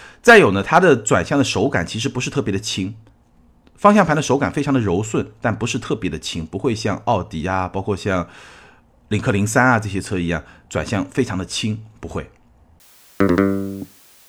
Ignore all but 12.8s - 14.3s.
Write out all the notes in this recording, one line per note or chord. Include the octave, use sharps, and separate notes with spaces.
G2
F2
G2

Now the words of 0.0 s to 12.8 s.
再有呢，它的转向的手感其实不是特别的轻，方向盘的手感非常的柔顺，但不是特别的轻，不会像奥迪啊，包括像领克零三啊这些车一样转向非常的轻，不会。